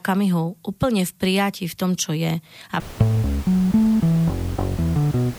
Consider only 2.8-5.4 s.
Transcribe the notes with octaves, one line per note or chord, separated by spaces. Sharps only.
A2
C#2
F#3
A3
E3
F1
F#1
E2
D3
B2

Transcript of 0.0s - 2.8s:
okamihu, úplne v prijati v tom, čo je. A